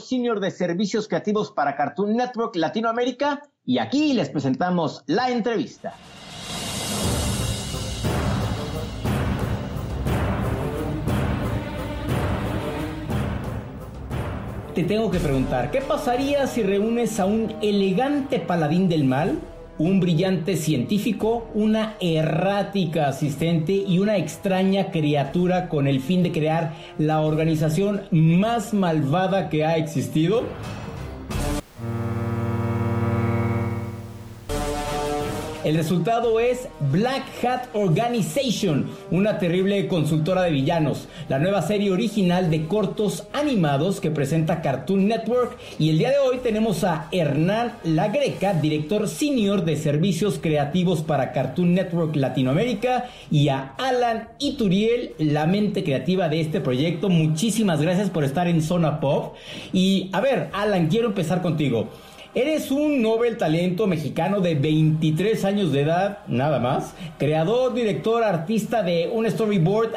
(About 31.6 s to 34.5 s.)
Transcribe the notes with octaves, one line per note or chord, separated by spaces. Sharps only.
G2 A#2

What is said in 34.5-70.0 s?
El resultado es Black Hat Organization, una terrible consultora de villanos, la nueva serie original de cortos animados que presenta Cartoon Network. Y el día de hoy tenemos a Hernán Lagreca, director senior de servicios creativos para Cartoon Network Latinoamérica, y a Alan Ituriel, la mente creativa de este proyecto. Muchísimas gracias por estar en Zona Pop. Y a ver, Alan, quiero empezar contigo. Eres un Nobel talento mexicano de 23 años de edad, nada más, creador, director, artista de un storyboard,